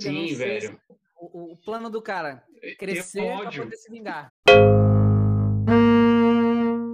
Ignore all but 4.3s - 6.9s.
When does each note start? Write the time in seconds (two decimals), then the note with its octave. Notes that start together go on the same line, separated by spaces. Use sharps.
4.48 G#1 G#4 C5 F5
5.68 A#3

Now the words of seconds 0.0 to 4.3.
Sim, velho. se- o, o, plano do cara. Crescer pra poder se vingar.